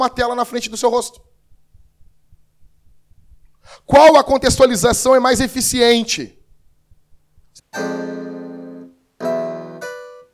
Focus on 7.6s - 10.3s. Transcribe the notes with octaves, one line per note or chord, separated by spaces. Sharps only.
F2 G#2 D4 C5 G5 A5
B1 E2 E5
B4 D5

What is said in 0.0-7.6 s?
uma tela na frente do seu rosto. Qual a contextualização é mais eficiente? Você